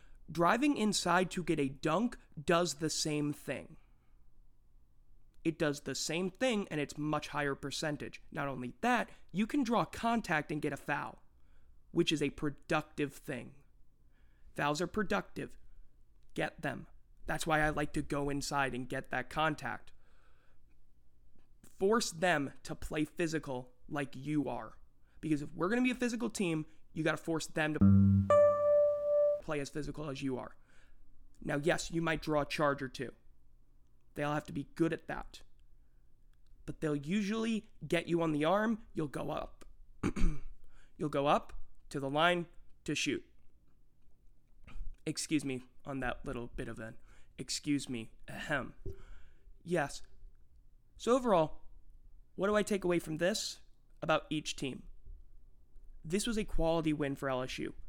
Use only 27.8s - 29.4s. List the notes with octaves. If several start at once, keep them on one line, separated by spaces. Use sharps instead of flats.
G2
D5